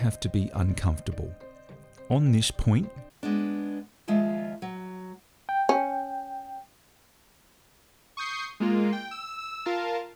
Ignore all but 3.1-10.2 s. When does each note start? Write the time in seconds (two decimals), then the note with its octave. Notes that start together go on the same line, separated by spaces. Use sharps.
3.23 G#3 B3 D4
4.08 D#2 F3 G#3 F4 E5 F5
4.62 F#3
5.49 G5
5.69 C#4
8.17 C#6 D#6 G6 C7
8.60 G#3 A#3 F4
8.93 G5
9.11 E6
9.65 F4 A#4 F5 A5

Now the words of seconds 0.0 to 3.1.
have to be uncomfortable. On this point,